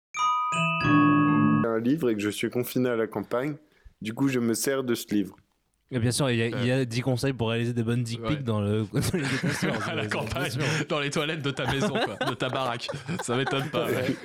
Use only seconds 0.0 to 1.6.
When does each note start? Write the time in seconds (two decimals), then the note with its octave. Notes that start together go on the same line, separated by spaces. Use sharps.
0.14 B5 D#6 D7
0.52 E3 D#7 E7 F#7
0.81 G#1 A#2 D4 C#6 G#6
1.24 A2 A3